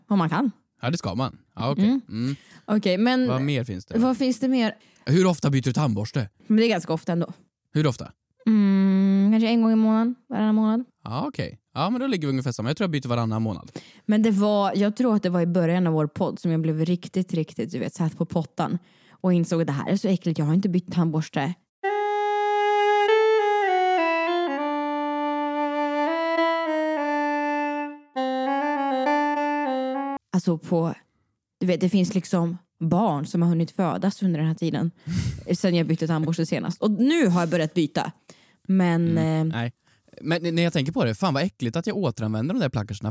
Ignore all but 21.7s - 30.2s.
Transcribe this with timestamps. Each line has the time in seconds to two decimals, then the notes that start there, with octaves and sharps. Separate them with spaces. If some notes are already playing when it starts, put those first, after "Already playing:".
21.84 G4
21.89 G#4
23.08 A4
23.39 G#4
23.63 G4
23.68 F#4
23.98 E4
24.27 F4
24.48 C#4
24.58 D4
26.07 E4
26.37 E4
26.67 D#4
26.97 D4
28.16 C4
28.47 C#4
28.61 D4
28.76 C#4
28.91 C4
29.06 D4
29.36 D4
29.66 C4
29.95 C#4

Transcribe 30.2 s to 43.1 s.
Alltså på, du vet, det finns liksom barn som har hunnit födas under den här tiden sen jag bytte tandborste senast. Och nu har jag börjat byta. Men eh, Nej. Men när jag tänker på det, fan vad äckligt att jag återanvänder de där plackersna